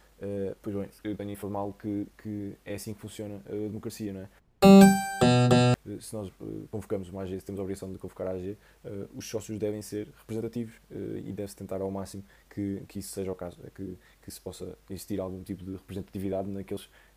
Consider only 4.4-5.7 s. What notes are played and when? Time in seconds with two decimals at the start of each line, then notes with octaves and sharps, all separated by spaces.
4.63 G3
4.81 G5
5.22 B2
5.51 B2